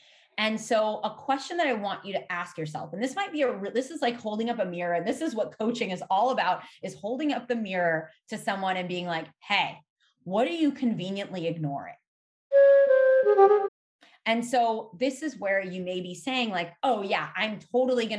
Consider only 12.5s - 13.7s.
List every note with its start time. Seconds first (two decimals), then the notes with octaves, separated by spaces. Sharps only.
12.52 C#5
12.88 C5
13.24 G#4
13.36 G4
13.48 G#4